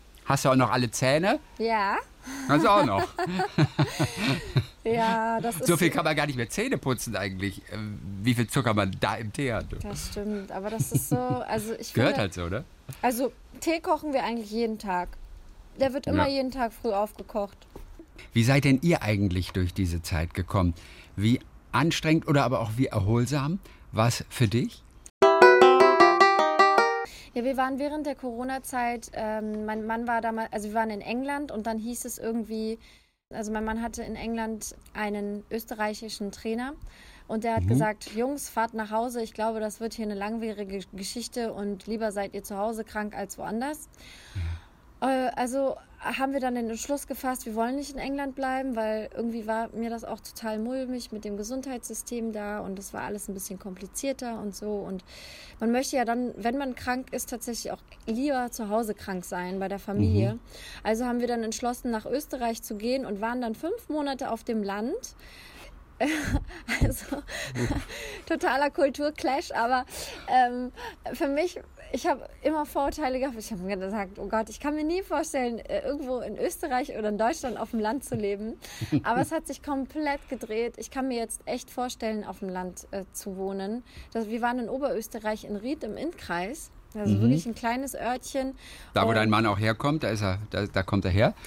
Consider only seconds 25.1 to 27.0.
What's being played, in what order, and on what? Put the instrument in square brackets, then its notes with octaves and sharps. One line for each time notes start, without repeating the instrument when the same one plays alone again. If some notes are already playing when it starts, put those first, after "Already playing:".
[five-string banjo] E4 [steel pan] G4
[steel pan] F#4 [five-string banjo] B4
[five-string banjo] C4 [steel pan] F#4
[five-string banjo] E4 [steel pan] G4
[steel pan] F4 [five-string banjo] G4
[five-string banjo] G4
D#4
G4
A#4